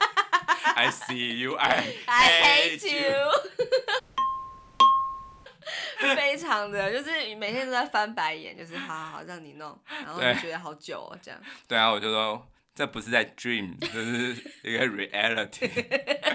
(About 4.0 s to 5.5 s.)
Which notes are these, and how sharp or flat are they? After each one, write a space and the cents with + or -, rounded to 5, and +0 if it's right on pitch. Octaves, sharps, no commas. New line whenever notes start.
C6 +25
C6 +45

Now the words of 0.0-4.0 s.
I see you, I hate you。